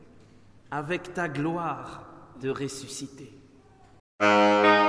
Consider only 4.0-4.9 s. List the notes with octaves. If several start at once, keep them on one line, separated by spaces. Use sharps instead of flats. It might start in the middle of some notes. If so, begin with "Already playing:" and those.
G#2
D#4